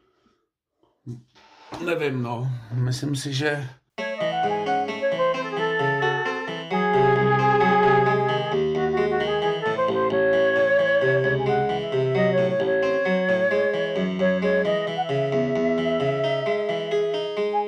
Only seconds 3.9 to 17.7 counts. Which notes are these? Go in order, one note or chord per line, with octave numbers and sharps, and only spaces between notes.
A3 C#5
D#5
E3
F#5
G#2
G#5
C#4 F#5
A3
C#5
E3
C5
C4 C5
A4
G#4
E3 A4
C#3
F#4
C4
E3
F#3 G#4
C3
C2
C4
F#3
C3
G#3
D#3
D#2
D#2 F#4
F#4
G#3
F#4
D#3
G#4
E3 G#4
A4
A2
C5
A1
C5
A1 C#5
E3
A2
E3
C3
C#2
G#5
G#3 F#5
E3
E5
C3
E5
F#3 D#5
C#5
A2
C#5
A1
C#5
C4
F#3
A2
G#3
E3
F#2
F#2 C#5
G#3 C#5
E3 D#5
E3 E5
F#5
E5
C#3
E2
E2
E3
C#3
D#4
G#3
E3
G#4
D#4
G#3
G#5